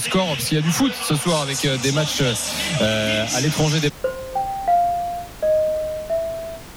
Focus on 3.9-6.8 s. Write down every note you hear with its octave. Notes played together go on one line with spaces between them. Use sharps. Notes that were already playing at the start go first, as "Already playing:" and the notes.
C5
G5
F5
D#5
E5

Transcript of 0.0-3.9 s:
score parce qu'il y a du foot ce soir avec euh, des matchs euh, à l'étranger, des